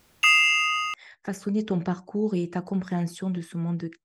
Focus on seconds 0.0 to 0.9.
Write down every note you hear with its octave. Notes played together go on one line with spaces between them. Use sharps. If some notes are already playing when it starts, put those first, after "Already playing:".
D#6 C7 E7 F7